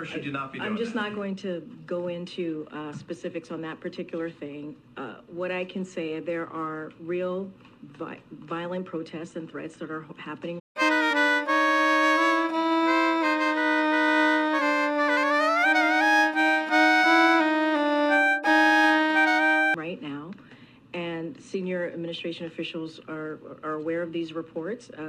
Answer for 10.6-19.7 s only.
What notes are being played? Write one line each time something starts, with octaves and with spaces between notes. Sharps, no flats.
D#4 C5
B4
A#4
D4 B4
D#4 C#5
E4
E4
C5
D#4 C5
C5
B4
B4
C#5
D4 C5
D5
B4
C5
C#5
D5
D#5
E5
F5
D#4 G5
F#5
F5
F#5
G#5
D#4 G5
D#4 F#5
E4
D#4
D4
G5
D#4 G#5
G5
F#5
G5